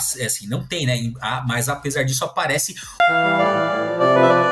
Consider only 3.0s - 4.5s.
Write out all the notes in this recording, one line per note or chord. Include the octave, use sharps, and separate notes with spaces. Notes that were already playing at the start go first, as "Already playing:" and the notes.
Already playing: F5
E3
G3
A2 D5
E3
A2
F3
C3 D5
F3 B4
E5
D5